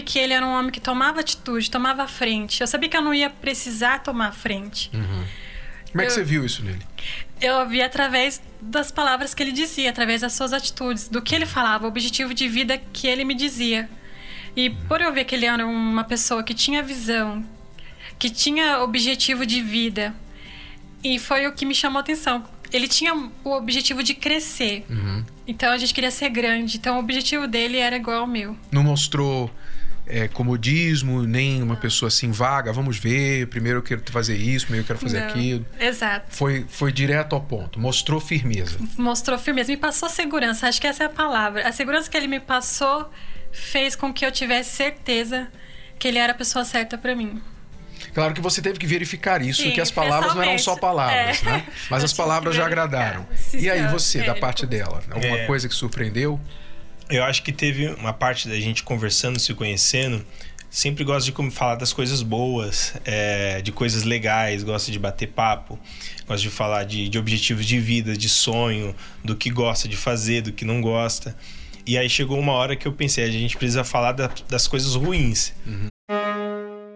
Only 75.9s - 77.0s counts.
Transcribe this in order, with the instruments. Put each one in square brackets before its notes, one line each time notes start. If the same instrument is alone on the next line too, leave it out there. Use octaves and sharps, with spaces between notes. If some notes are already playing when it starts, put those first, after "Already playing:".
[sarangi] G#3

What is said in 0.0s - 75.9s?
que ele era um homem que tomava atitude, tomava frente. Eu sabia que eu não ia precisar tomar frente. Uhum. Como é que eu, você viu isso nele? Eu vi através das palavras que ele dizia, através das suas atitudes, do que ele falava, o objetivo de vida que ele me dizia. E por eu ver que ele era uma pessoa que tinha visão, que tinha objetivo de vida, E foi o que me chamou a atenção. Ele tinha o objetivo de crescer. Uhum. Então a gente queria ser grande. Então o objetivo dele era igual ao meu. Não mostrou é, comodismo, nem uma pessoa assim vaga. Vamos ver, primeiro eu quero fazer isso, primeiro eu quero fazer Não. aquilo. Exato. Foi, foi direto ao ponto, mostrou firmeza. Mostrou firmeza, me passou segurança. Acho que essa é a palavra. A segurança que ele me passou fez com que eu tivesse certeza que ele era a pessoa certa pra mim. Claro que você teve que verificar isso, Sim, que as palavras não eram só palavras, É. né? Mas Eu as palavras já agradaram. Sim, E aí, você, da É, parte dela? Alguma É. coisa que surpreendeu? Eu acho que teve uma parte da gente conversando, se conhecendo. Sempre gosta de falar das coisas boas, é, de coisas legais, gosta de bater papo, gosta de falar de, de objetivos de vida, de sonho, do que gosta de fazer, do que não gosta. E aí chegou uma hora que eu pensei, a gente precisa falar da- das coisas ruins.